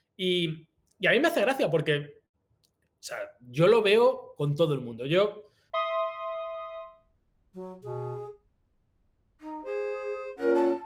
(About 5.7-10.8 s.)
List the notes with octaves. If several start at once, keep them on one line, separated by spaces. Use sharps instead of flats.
E5 C6 D#6
F#3
B2 G#4
D#4
G#4 C5
A#2 C#4 A#4 F#5
A5